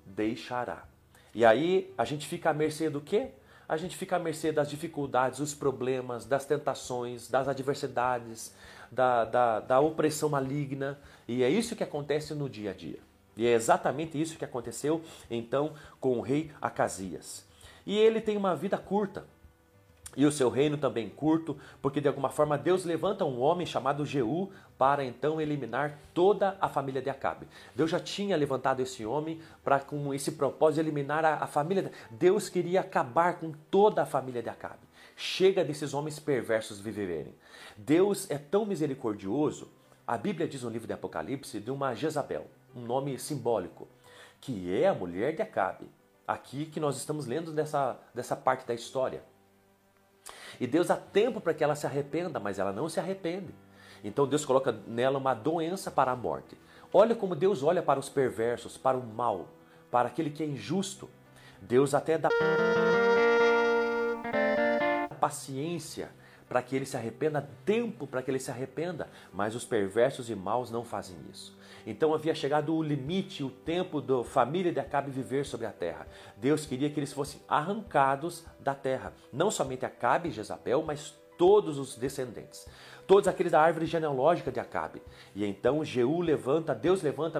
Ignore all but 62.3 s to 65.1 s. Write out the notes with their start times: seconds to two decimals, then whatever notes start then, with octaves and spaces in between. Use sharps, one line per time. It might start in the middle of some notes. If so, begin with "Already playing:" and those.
Already playing: A#4
62.41 E3 G3
62.58 F3 A3
62.75 F3 A3
62.93 G3 A#3
63.16 A#3 D4
63.40 A#3 D4
64.24 A#3
64.33 A3 C4 D5
64.57 A#3 D4
64.80 D4 F4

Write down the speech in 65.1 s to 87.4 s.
paciência para que ele se arrependa, tempo para que ele se arrependa, mas os perversos e maus não fazem isso. Então havia chegado o limite, o tempo da família de Acabe viver sobre a terra. Deus queria que eles fossem arrancados da terra, não somente Acabe e Jezabel, mas todos os descendentes, todos aqueles da árvore genealógica de Acabe. E então Jeú levanta, Deus levanta,